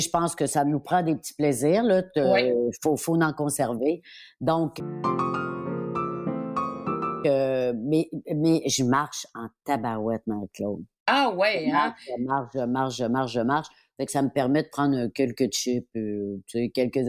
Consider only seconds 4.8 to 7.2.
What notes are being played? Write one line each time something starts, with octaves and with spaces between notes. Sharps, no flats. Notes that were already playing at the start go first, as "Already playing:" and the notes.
Already playing: D3 F3 A3
C3 F3 A3 C4 C6 D6
C#6 D#6
D#6 F6
C#3 F3 A#3
D6 E6
E3 A3 C4
C#6 D#6
E3 G3 A#3 D6 E6
D6 E6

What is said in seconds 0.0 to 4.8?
je pense que ça nous prend des petits plaisirs là. Il faut, faut en conserver. Donc,